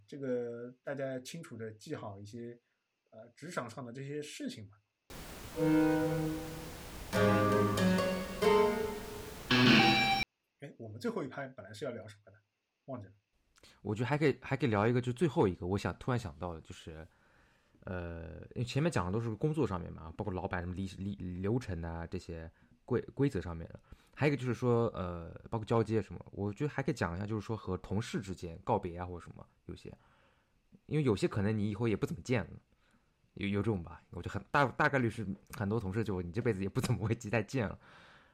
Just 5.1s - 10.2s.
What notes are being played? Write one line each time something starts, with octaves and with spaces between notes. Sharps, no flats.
D#3 B4
G#2 C3 G#3
G#2
F#3
C#5
G#3 A#3 A4
B2
C#2 A2
G5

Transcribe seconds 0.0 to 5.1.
这个大家清楚的记好一些。呃，职场上的这些事情嘛，